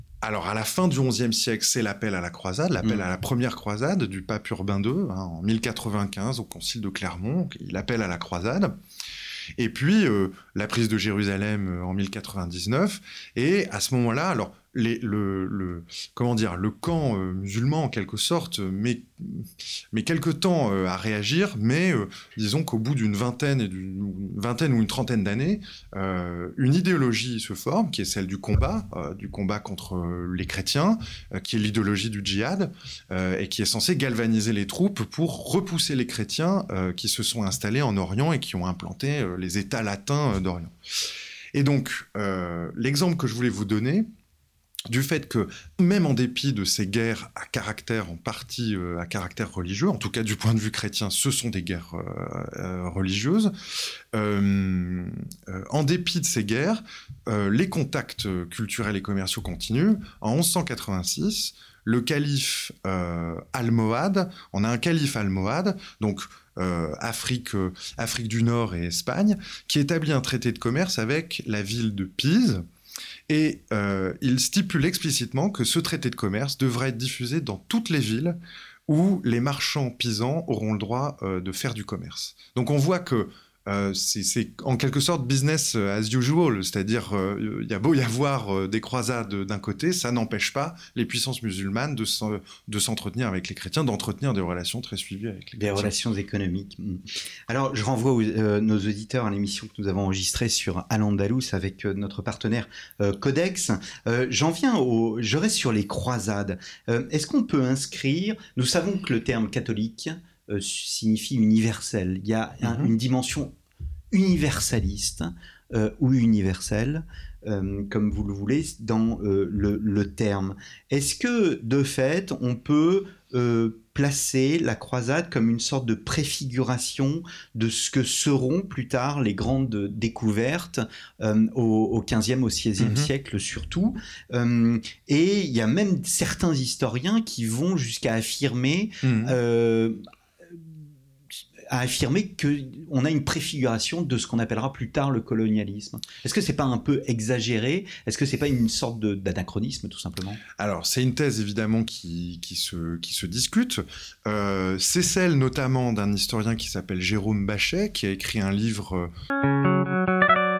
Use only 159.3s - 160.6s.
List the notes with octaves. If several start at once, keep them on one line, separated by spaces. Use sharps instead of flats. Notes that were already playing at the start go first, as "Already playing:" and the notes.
Already playing: C#4
C#3
F#3
F#3
F#3
D5
F#3 E5
D5